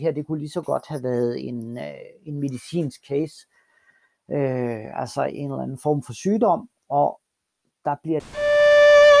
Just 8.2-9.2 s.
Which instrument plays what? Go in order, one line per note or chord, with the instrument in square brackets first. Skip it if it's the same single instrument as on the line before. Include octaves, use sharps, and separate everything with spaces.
[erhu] D5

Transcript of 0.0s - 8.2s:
her, det kunne lige så godt have været en, øh, en medicinsk case, øh, altså en eller anden form for sygdom, og der bliver